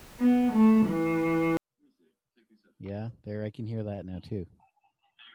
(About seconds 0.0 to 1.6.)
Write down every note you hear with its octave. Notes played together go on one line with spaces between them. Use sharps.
B3
A3
E3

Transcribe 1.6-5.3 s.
Yeah, there I can hear that now too.